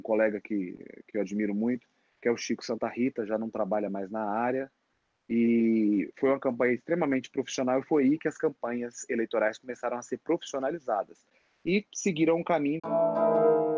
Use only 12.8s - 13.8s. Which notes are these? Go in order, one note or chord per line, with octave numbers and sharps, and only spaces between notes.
E3 A3 D4
D#4 E4 G#4 A#4
D#3 A4 F5